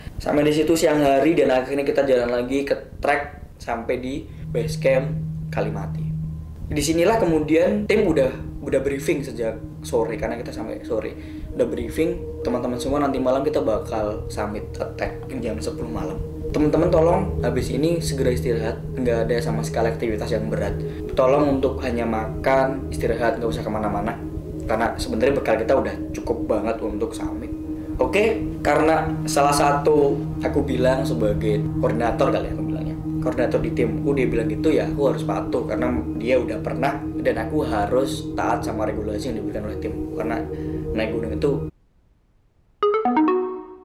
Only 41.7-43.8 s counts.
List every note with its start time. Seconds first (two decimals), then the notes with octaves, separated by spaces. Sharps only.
42.83 G#4
42.94 A4
43.05 B3
43.17 D#4
43.28 F#4